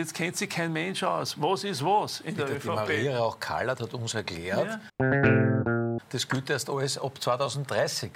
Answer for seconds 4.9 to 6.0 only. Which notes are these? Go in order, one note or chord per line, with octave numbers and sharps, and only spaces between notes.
C3
C#3
A2 C3
A#2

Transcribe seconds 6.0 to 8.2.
das gilt erst alles ab 2030.